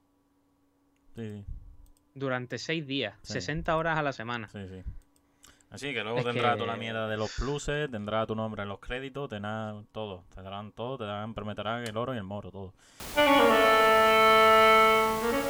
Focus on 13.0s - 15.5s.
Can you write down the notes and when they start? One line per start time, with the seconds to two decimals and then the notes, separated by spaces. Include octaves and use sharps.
13.17 D4
13.27 C#4
13.39 A#3
13.50 A3
15.22 A#3
15.32 C#4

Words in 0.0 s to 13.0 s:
Sí. Durante 6 días, 60 horas a la semana. Sí, sí. Así que luego tendrá toda la mierda de los pluses, tendrá tu nombre en los créditos, tendrán todo, te darán todo, te darán, prometerán el oro y el moro, todo.